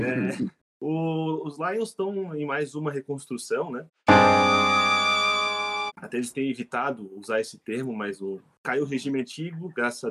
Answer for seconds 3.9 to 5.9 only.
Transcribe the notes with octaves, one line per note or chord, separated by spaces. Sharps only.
G2 G#3 C4 A5 D6 D#6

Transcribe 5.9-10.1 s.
Até eles têm evitado usar esse termo, mas o caiu o regime antigo, graças a